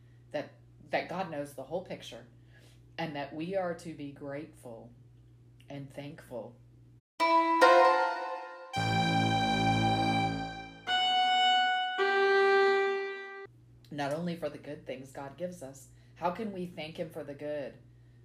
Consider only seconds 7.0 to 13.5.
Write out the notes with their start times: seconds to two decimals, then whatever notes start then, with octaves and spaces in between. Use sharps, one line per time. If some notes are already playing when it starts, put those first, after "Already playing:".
7.20 E4
7.61 F4 C5 F#5 A#5
7.85 A5
8.73 A1 G5
10.87 F#5
11.98 G4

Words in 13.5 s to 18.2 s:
not only for the good things God gives us. How can we thank him for the good?